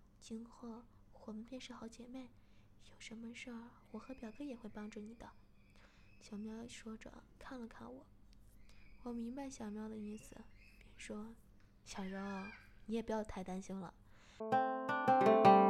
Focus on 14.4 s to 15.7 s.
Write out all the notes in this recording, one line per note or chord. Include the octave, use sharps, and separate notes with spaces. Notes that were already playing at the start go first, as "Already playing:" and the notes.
Already playing: A3
C4
D4
C4
G3
A3
G3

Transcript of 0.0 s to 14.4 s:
今后我们便是好姐妹，有什么事儿我和表哥也会帮着你的。”小喵说着看了看我，我明白小喵的意思，便说：“小柔，你也不要太担心了。”